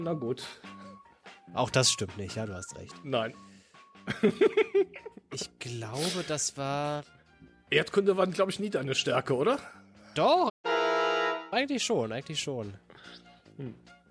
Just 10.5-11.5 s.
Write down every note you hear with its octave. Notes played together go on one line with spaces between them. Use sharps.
F3 E4 G#4 A#4 B4 A#5